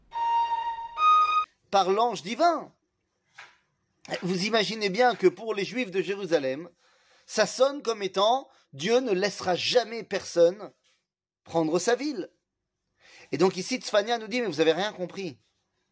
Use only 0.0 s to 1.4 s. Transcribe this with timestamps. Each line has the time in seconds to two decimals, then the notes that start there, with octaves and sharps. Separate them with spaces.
0.14 A#5
0.98 D#6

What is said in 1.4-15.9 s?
par l'ange divin. Vous imaginez bien que pour les Juifs de Jérusalem, ça sonne comme étant Dieu ne laissera jamais personne prendre sa ville. Et donc ici, Tzfania nous dit, mais vous avez rien compris.